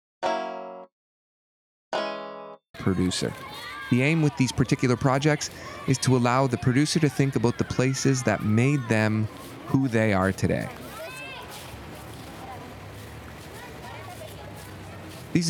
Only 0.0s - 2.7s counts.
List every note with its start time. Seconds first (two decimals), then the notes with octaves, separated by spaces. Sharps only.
0.23 F#3 A#3 C#4 E4
1.93 E3 G#3 C#4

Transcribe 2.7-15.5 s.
producer. The aim with these particular projects is to allow the producer to think about the places that made them who they are today. These